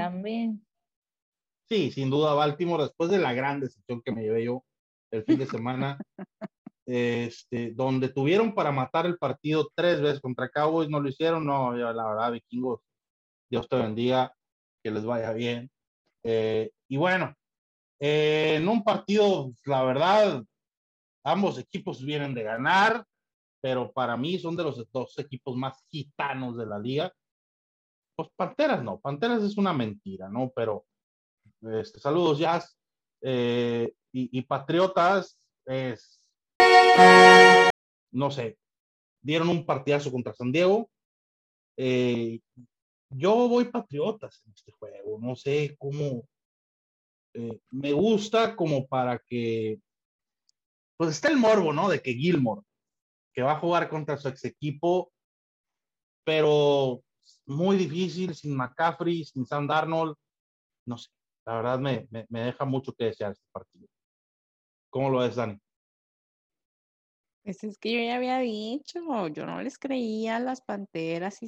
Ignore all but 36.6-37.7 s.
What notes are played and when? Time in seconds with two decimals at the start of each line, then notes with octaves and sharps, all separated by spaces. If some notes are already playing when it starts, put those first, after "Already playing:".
Already playing: F#4 A#4
36.96 F#3 F#4 A#4